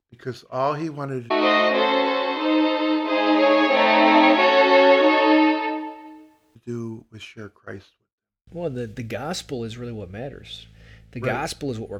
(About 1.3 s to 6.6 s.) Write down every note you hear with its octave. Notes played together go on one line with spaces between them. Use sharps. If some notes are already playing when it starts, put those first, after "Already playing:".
Already playing: A3 D#4 F#4
C5 D#5
C#4 F#4 A4 C5
C5
D#4 A4
A3 D#4 G#4 C5
C#5
A3 C4 D#4 A4
C#5
C#4 F#4 A4
C#5
D#4 A4